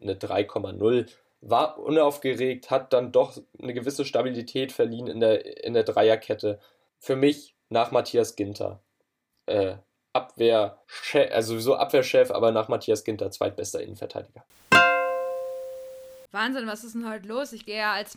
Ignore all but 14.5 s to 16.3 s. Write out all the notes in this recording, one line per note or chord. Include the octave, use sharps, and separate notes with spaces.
C5 F5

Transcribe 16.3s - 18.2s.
Wahnsinn, was ist denn heute los? Ich gehe ja als